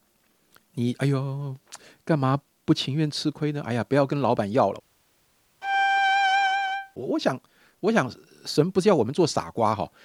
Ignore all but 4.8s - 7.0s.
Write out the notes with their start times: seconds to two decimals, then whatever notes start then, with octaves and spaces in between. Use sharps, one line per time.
5.66 G5